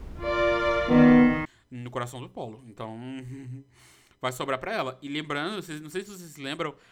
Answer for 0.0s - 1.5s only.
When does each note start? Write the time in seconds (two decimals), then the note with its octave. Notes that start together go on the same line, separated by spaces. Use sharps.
0.20 F4 A#4 D5
0.89 D#3 B3